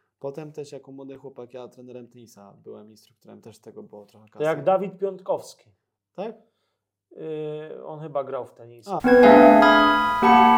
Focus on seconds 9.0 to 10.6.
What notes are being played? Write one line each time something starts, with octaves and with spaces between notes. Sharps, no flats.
B3 C4 B4 G#6
A3 D4 G#4 E5 F5 G#5
B5 D#6 F6 G#6
A#3 G4 F#5 A5 B5 C#7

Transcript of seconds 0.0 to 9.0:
Potem też jako młody chłopak, ja trenerem tenisa byłem, instruktorem, też tego było trochę kasy. To jak Dawid Piątkowski. Tak? Yy, on chyba grał w tenisa.